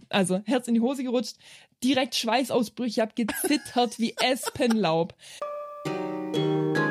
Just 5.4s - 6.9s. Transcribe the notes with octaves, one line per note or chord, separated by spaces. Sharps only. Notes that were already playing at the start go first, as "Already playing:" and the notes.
D5 D6
F#3 D#4 G4
D#3 G4 A#4 C#6
F3 G#3 C#4 C6 G#6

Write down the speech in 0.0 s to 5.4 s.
Also Herz in die Hose gerutscht, direkt Schweißausbrüche, ich habe gezittert wie Espenlaub.